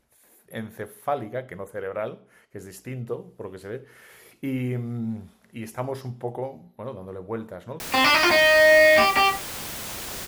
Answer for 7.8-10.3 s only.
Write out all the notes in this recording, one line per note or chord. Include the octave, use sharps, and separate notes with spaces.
C4
D4
D#4
F4
D#4
G4
G4